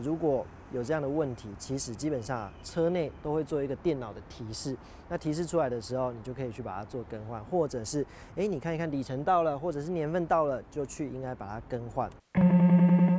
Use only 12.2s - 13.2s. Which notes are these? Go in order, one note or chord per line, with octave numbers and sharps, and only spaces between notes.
F3 F#3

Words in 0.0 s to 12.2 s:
如果有这样的问题，其实基本上车内都会做一个电脑的提示。那提示出来的时候，你就可以去把它做更换，或者是诶，你看一看里程到了，或者是年份到了，就去应该把它更换。